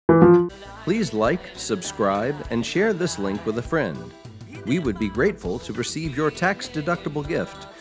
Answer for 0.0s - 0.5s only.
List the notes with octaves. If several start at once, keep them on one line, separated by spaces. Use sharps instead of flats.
E3
F3